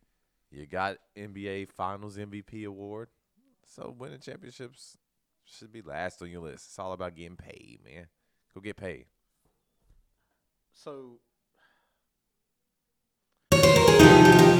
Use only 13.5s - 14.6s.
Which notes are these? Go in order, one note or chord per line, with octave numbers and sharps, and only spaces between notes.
C#5
C5
A#4
G#4
C3 F3 D#4 G4
G4
F4
D#4 G4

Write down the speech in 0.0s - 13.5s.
You got NBA Finals MVP award. So winning championships should be last on your list. It's all about getting paid, man. Go get paid. So